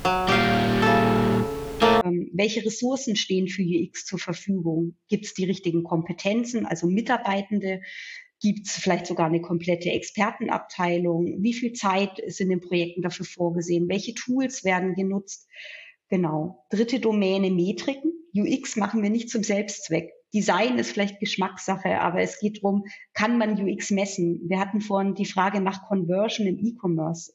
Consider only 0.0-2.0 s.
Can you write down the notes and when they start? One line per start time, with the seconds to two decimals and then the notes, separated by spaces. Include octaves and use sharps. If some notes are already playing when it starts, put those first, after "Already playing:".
0.05 F#3
0.28 A#2 G3 G4 F5
0.82 C#3 A4
1.82 A2 A3 A#3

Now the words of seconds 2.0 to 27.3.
Ähm, welche Ressourcen stehen für UX zur Verfügung? Gibt es die richtigen Kompetenzen, also Mitarbeitende? Gibt es vielleicht sogar eine komplette Expertenabteilung? Wie viel Zeit ist in den Projekten dafür vorgesehen? Welche Tools werden genutzt? Genau. Dritte Domäne Metriken. UX machen wir nicht zum Selbstzweck. Design ist vielleicht Geschmackssache, aber es geht darum, kann man UX messen? Wir hatten vorhin die Frage nach Conversion im E-Commerce.